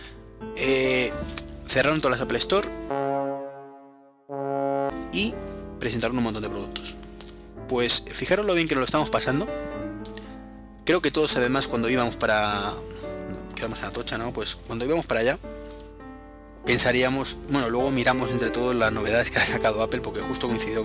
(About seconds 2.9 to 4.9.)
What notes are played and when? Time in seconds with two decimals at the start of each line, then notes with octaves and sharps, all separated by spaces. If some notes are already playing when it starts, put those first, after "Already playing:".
Already playing: C#3
4.31 C#3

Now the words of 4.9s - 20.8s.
y presentaron un montón de productos. Pues fijaros lo bien que nos lo estamos pasando. Creo que todos además cuando íbamos para... Quedamos en Atocha, ¿no? Pues cuando íbamos para allá, pensaríamos, bueno, luego miramos entre todos las novedades que ha sacado Apple, porque justo coincidió